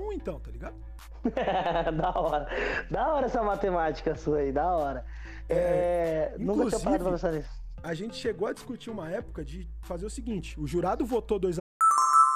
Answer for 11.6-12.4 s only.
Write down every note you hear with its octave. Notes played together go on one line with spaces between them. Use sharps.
E6
D6
C6
D6
E6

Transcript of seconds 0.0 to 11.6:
1 então, tá ligado? da hora. Da hora essa matemática sua aí, da hora. É, é, nunca tinha parado pra pensar nisso. A gente chegou a discutir uma época de fazer o seguinte: o jurado votou 2